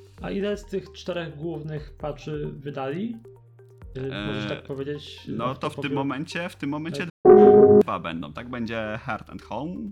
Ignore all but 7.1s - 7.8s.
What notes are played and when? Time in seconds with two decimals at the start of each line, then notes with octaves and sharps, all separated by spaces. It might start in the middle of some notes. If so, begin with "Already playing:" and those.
7.25 G#3 F#4
7.42 G#3
7.57 G#3